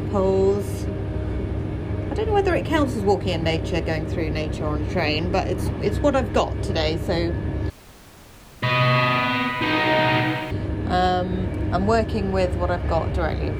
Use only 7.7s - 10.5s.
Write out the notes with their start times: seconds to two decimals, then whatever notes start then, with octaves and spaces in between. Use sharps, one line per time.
8.63 B4 D#5
9.62 B3 D#4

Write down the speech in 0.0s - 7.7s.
poles. I don't know whether it counts as walking in nature, going through nature on a train, but it's it's what I've got today. So